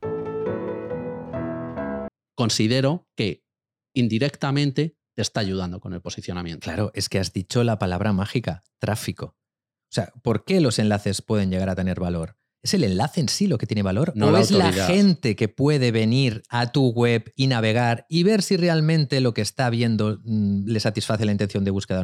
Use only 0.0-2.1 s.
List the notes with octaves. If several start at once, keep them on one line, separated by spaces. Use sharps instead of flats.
A1 A4
A4
A2 F#3 B4
B4
E1 B4
E2 B2 E5
C#2 E5